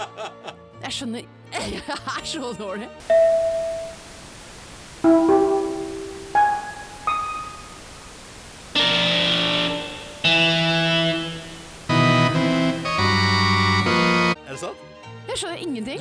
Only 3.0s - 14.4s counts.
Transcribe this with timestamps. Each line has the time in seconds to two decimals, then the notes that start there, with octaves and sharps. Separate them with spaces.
3.10 E5
5.04 E4
5.29 G4
6.35 G#5
7.07 D#6
8.76 D4 A#4
10.25 E3
11.89 B2 D#3 E3 D#5 B5
12.35 E3 C4
12.85 C#5 D#5
12.98 G2 F#3 A#5 B5 C#6 D6
13.86 F3 A#3 B4 D#5 C#6